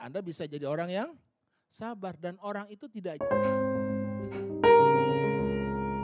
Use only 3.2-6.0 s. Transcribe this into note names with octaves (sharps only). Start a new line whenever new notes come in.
C#5
G#2 C5
C4
C4
G#2
G#2
C4
G3
G3
D#4
G3 A#4
C#3
C4
C#3
G#3
C#2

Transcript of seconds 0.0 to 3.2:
Anda bisa jadi orang yang sabar dan orang itu tidak